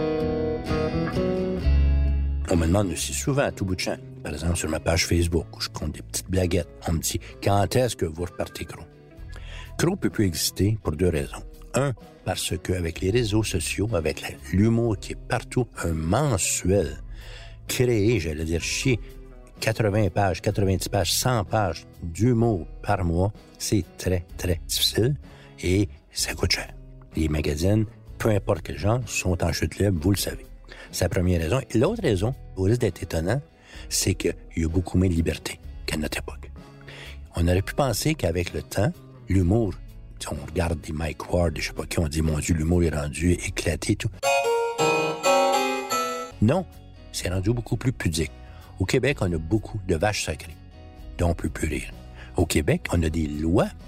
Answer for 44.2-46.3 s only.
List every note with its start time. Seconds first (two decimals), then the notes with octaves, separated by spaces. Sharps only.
44.23 C#5 F5 F#5 G#5 A#5
44.44 A#4
44.78 A#1 D#3 E4 G#5
45.23 C4 C#4 D#4 F#4 E5
45.53 C4 G4 G#4
45.90 B3 E5 A5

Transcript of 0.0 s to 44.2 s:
On me demande aussi souvent à tout bout de champ, par exemple sur ma page Facebook, où je compte des petites blaguettes, on me dit quand est-ce que vous repartez Crow? Crow peut plus exister pour deux raisons. Un, parce qu'avec les réseaux sociaux, avec l'humour qui est partout, un mensuel créé, j'allais dire chier, 80 pages, 90 pages, 100 pages d'humour par mois, c'est très, très difficile et ça coûte cher. Les magazines, peu importe quel genre, sont en chute libre, vous le savez. C'est la première raison. Et l'autre raison, au risque d'être étonnant, c'est qu'il y a beaucoup moins de liberté qu'à notre époque. On aurait pu penser qu'avec le temps, l'humour on regarde des Mike Ward, je sais pas qui, on dit, mon Dieu, l'humour est rendu éclaté, tout.